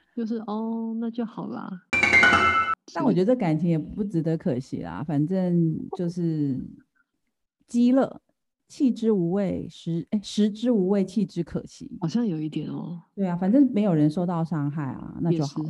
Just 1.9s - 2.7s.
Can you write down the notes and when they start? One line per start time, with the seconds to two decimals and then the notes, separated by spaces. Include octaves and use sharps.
1.93 D7
2.03 C#7
2.13 C7
2.23 F#6
2.33 E6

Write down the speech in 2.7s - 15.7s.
但我觉得这感情也不值得可惜啦，反正就是积乐，弃之无味，食哎食之无味，弃之可惜。好像有一点哦。对啊，反正没有人受到伤害啊，那就好了。